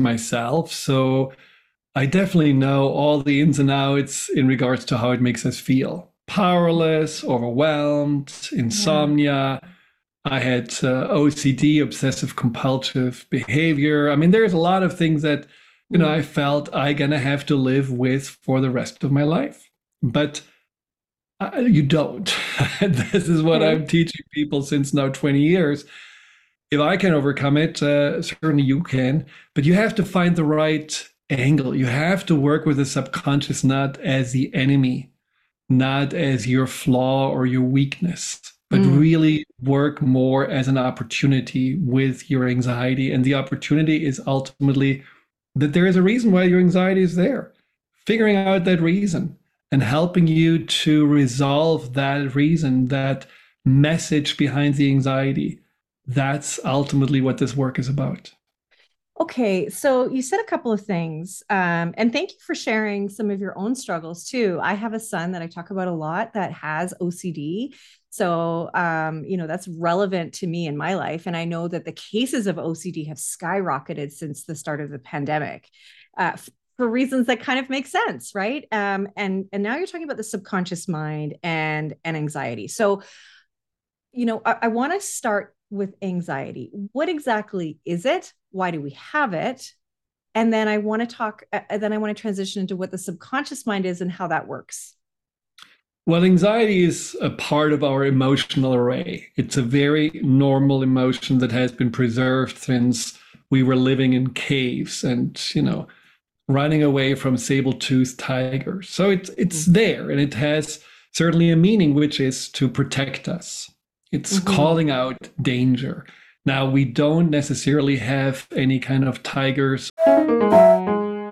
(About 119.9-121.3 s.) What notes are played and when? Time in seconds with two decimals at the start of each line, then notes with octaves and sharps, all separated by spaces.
119.99 E5
120.06 C#4
120.17 D#4
120.28 A#3
120.41 G#3
120.52 F#3 E5
120.87 G#3